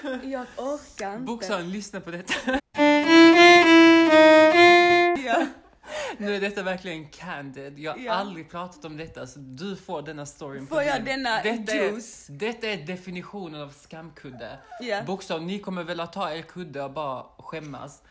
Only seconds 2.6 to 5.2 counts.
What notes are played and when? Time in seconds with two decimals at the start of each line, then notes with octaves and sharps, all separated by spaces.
2.76 D4
3.07 E4
3.37 F4
3.66 E4
4.11 D#4
4.55 F4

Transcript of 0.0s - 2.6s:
jag orkar inte. Bokstavligen lyssna på detta.